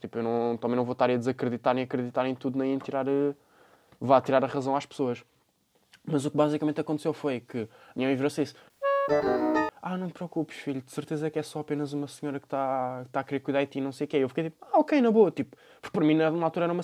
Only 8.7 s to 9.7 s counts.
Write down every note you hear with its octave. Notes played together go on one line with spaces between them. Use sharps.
C#5
D3 A4 E5
B2 D3 G4
D#4
A4 D#5 A#5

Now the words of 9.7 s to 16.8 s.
Ah, não te preocupes, filho, de certeza que é só apenas uma senhora que está tá a querer cuidar de ti, não sei o quê. Eu fiquei tipo, ah, ok, na boa, tipo, porque para mim na altura era uma